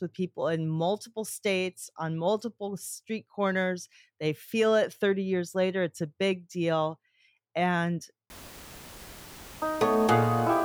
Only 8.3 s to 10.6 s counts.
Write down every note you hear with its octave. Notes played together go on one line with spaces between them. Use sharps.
D#4
A3 B3 C#5
A#2 G#4 F5 F#5
E4 G4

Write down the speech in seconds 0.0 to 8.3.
with people in multiple states on multiple street corners. They feel it 30 years later. It's a big deal. And